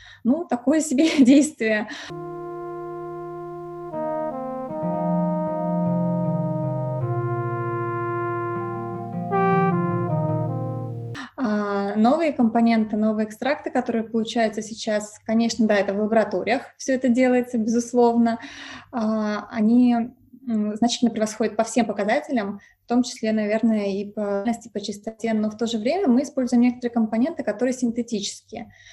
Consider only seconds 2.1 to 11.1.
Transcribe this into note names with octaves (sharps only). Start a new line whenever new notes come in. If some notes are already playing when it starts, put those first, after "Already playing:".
Already playing: D#3 F4
A#3 D#4
C4
G3 D#4
F3
G3
F3
C3
D#3
C3
A#2 F4
G3
A#3
G3
F3
G4
D#3
C3 F4
A#2
D#3 D#4
A#2
C4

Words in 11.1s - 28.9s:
Новые компоненты, новые экстракты, которые получаются сейчас, конечно, да, это в лабораториях все это делается, безусловно, они значительно превосходят по всем показателям, в том числе, наверное, и по и по чистоте, но в то же время мы используем некоторые компоненты, которые синтетические.